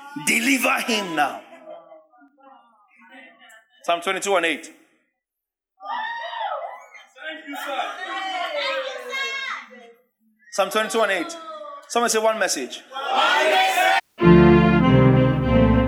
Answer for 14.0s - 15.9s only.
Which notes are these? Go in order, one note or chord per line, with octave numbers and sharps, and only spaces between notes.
D2 D3 F3 A3 F4
C#2 C3 D#3 G3 C4
C4
C2 A#2 F3 A3 C4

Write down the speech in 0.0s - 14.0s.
deliver him now. Psalm 22 and 8. Psalm 22 and 8. Someone say one message.